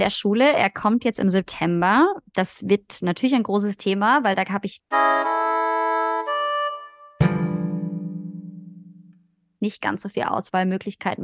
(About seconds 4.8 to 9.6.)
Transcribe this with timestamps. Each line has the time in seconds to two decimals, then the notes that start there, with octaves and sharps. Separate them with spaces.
4.92 C#4 E4 G#4 D#5
5.25 E4 A4
6.27 D5
7.20 D3 E3 F3 G3